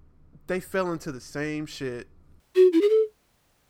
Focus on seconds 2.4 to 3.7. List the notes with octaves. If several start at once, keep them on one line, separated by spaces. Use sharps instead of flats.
F#4
E4
G#4
A4